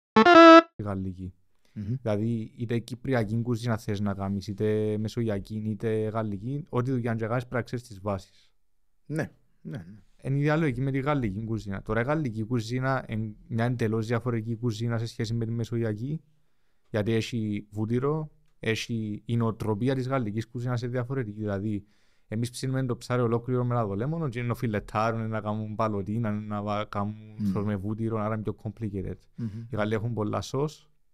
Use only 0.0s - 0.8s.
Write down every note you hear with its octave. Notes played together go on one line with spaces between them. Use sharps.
A3
F4
E4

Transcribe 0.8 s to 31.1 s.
γαλλική. Μμμ. Δηλαδή είτε κυπριακή κουζίνα θες να κάνεις, είτε μεσογειακή, είτε γαλλική, ό,τι δουλειά και κάνεις πρέπει να ξέρεις τις βάσεις. Ναι, ναι, ναι. Είναι ιδεαλογική με τη γαλλική κουζίνα. Τώρα η γαλλική κουζίνα είναι μια εντελώς διαφορετική κουζίνα σε σχέση με τη μεσογειακή, γιατί έχει βούτυρο, έχει η νοοτροπία της γαλλικής κουζίνας είναι διαφορετική. Δηλαδή, εμείς ψήνουμε το ψάρι ολόκληρο με λαδολέμονο, και είναι να φιλετάρουν, να κάνουν παλωτίνα, να βα- κάνουν mm. με βούτυρο, άρα είναι πιο complicated. Μμμ. Οι Γάλλοι έχουν πολλά σος,